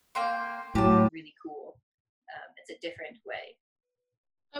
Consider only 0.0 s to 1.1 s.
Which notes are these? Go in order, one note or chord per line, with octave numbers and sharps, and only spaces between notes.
A#3 G5 C6
A2 F#3 G4 A5